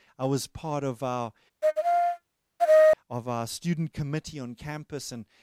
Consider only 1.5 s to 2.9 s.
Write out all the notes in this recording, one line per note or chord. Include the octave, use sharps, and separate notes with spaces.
D#5
D#5
F5
F5
D#5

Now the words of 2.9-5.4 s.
of our student committee on campus, and